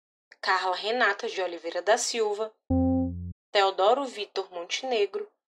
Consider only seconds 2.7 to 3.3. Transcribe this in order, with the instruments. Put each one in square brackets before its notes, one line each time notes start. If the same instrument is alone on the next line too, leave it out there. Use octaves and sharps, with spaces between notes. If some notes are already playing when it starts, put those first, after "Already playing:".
Already playing: [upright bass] F2 [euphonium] C4